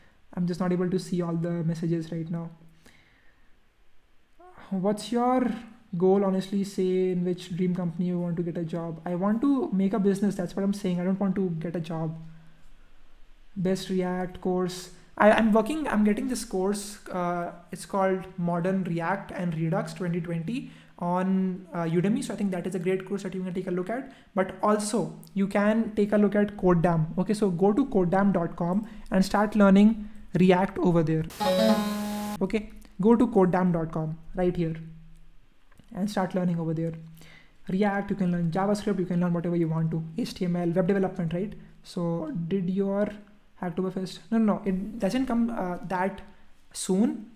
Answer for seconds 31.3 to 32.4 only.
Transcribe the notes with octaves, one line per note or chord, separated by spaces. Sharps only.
G#3
F#3
A3
G#3